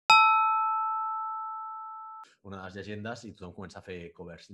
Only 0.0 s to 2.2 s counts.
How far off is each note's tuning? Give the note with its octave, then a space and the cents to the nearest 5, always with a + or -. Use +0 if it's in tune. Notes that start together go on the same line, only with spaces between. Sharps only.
A5 +0 E6 +0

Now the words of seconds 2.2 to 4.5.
una de les llegendes, i tothom comença a fer covers.